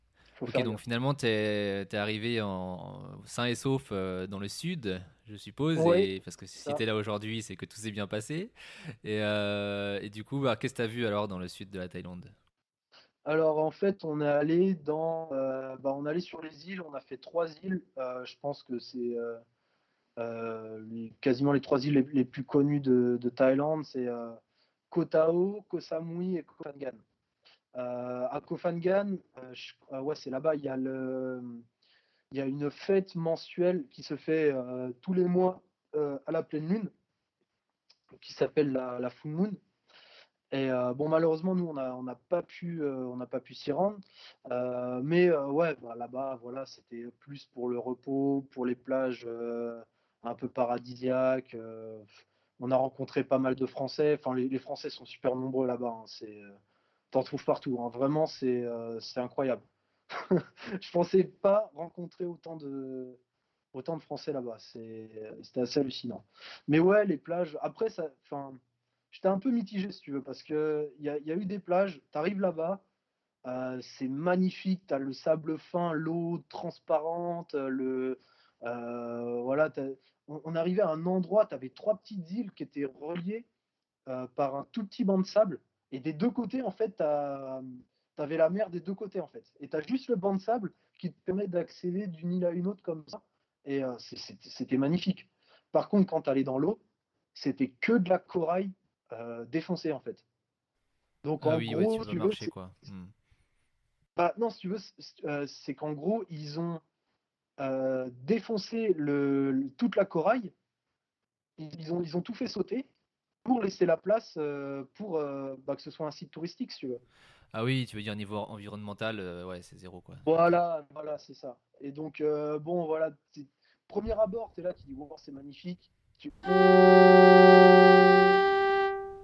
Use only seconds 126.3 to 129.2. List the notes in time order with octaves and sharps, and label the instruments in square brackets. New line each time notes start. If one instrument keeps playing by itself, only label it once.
[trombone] F#3 [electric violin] G4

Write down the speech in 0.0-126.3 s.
ok, donc finalement, tu es, arrivé en sain et sauf dans le sud, je suppose, et, parce que si tu es là aujourd'hui, c'est que tout s'est bien passé. Et, et du coup, bah, qu'est-ce que tu as vu alors dans le sud de la Thaïlande? Alors en fait, on est allé dans, euh, bah, sur les îles. On a fait trois îles. Euh, je pense que c'est euh, quasiment les trois îles les, plus connues de, Thaïlande. C'est Koh Tao, Koh Samui et Koh Phangan. à Koh Phangan, ouais, c'est là-bas. Il y a le, il y a une fête mensuelle qui se fait tous les mois à la pleine lune, qui s'appelle la full moon. Et euh, bon, malheureusement, nous, on n'a on pas pu, euh, on n'a pas pu s'y rendre. Euh, mais ouais, bah, là-bas, voilà, c'était plus pour le repos, pour les plages un peu paradisiaques. on a rencontré pas mal de Français. Enfin, les, Français sont super nombreux là-bas. Hein. C'est, t'en trouves partout. Hein. Vraiment, c'est, c'est incroyable. Je pensais pas rencontrer autant de, autant de Français là-bas. C'est, c'était assez hallucinant. Mais ouais, les plages. Après, ça, enfin j'étais un peu mitigé, si tu veux, parce qu'il y a, y a eu des plages, tu arrives là-bas, euh, c'est magnifique, tu as le sable fin, l'eau transparente, le, euh, voilà, on, arrivait à un endroit, tu avais trois petites îles qui étaient reliées euh, par un tout petit banc de sable, et des deux côtés, en fait, tu avais la mer des deux côtés, en fait. Et tu as juste le banc de sable qui te permet d'accéder d'une île à une autre comme ça, et c'était magnifique. Par contre, quand tu allais dans l'eau, c'était que de la corail défoncée, en fait. Donc, ah en oui, gros, tu, marcher, quoi. Hmm. Bah, non, si tu veux, euh, c'est qu'en gros, ils ont euh, défoncé le, toute la corail. Ils ont, ils ont tout fait sauter pour laisser la place euh, pour bah, que ce soit un site touristique, si tu veux. Ah oui, tu veux dire niveau environnemental, ouais, c'est zéro quoi. Voilà, voilà, c'est ça. Et donc, bon, voilà, premier abord, tu es là, tu dis, wow, c'est magnifique. Tu